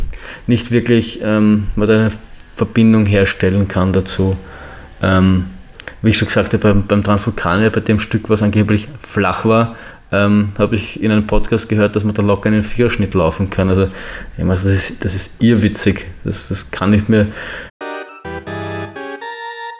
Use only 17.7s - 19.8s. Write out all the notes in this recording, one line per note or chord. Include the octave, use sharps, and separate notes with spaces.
D4 F#4 G4 A#4 D#5
E6
E2 G3 G4 B4
G2 E3 G#4 D#5 A5
C#4 G4 G#4
A#4 A5 A#5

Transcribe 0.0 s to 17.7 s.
nicht wirklich ähm, eine Verbindung herstellen kann dazu. Ähm, wie ich schon gesagt habe, beim, beim Transvulkanier, bei dem Stück, was angeblich flach war, ähm, habe ich in einem Podcast gehört, dass man da locker einen Viererschnitt laufen kann. Also, ich meine, das, ist, das ist irrwitzig. Das, das kann ich mir